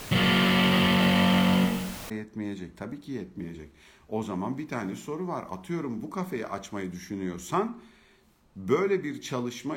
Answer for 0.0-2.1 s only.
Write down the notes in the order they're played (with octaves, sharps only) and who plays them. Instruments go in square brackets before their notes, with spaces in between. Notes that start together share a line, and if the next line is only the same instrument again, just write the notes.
[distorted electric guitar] F#3 A#3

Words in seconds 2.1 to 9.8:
yetmeyecek. Tabii ki yetmeyecek. O zaman bir tane soru var. Atıyorum bu kafeyi açmayı düşünüyorsan böyle bir çalışma